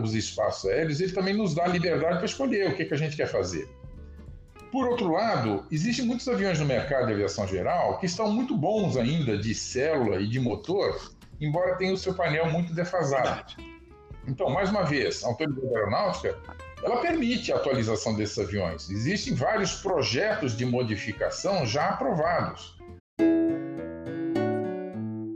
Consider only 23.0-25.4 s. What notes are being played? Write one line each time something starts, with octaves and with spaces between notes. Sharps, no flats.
E2 E4 G#4
C#3 E3
E2
C#3 E3
A2 D4 F#4
F#3
A2